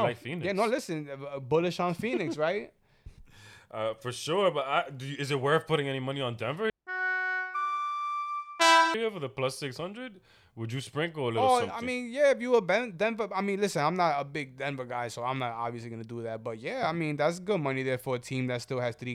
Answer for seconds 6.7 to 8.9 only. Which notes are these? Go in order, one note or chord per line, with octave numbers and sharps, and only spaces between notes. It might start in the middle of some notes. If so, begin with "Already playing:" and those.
F#4
D6
E4 G5